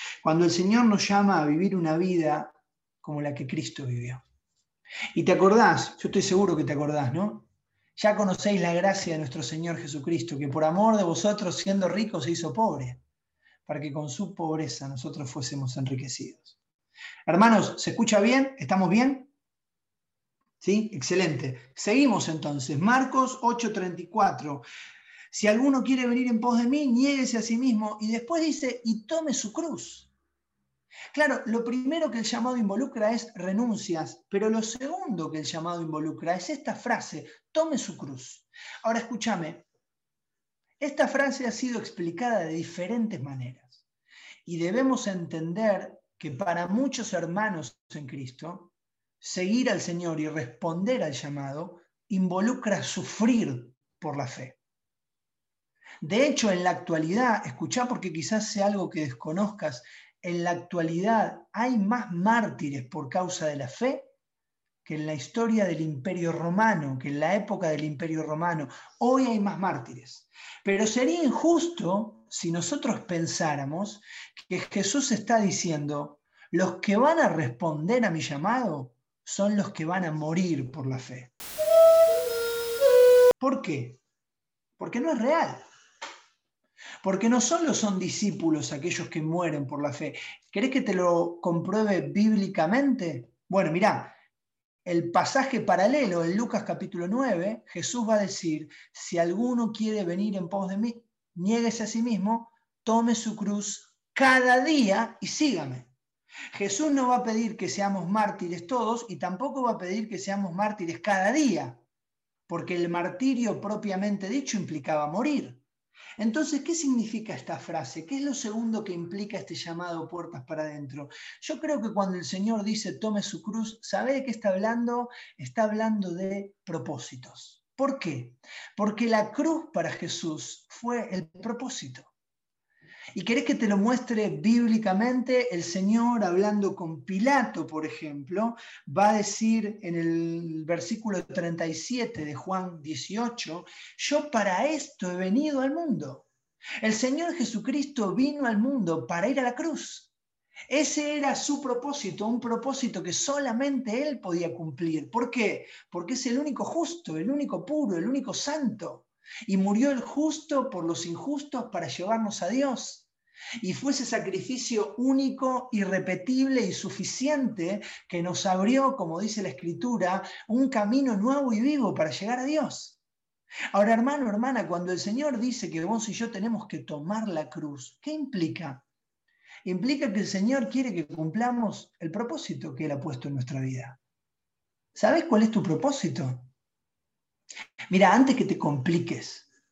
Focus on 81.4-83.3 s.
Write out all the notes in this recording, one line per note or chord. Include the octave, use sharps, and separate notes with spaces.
D#5
E5
A#4
B4
A#4
C#5
B4